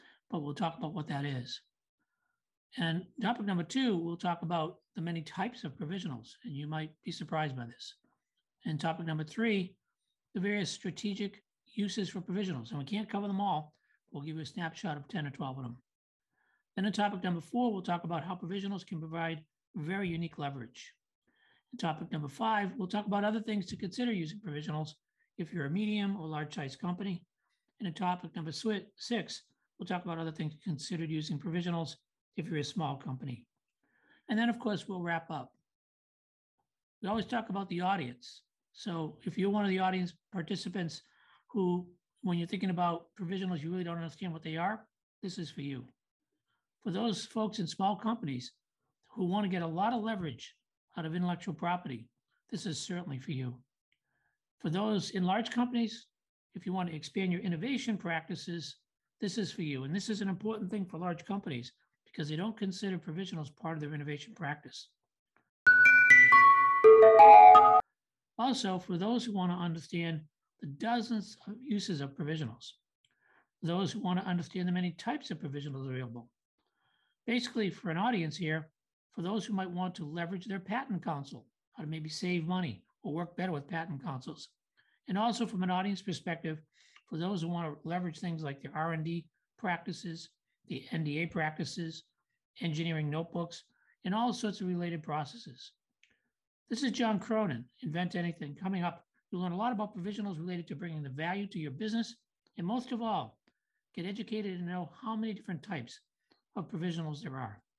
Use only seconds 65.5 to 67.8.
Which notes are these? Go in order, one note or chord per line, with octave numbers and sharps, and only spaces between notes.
F#6
D7
B6
C#6
A4
E5
G#5
F#5
D#6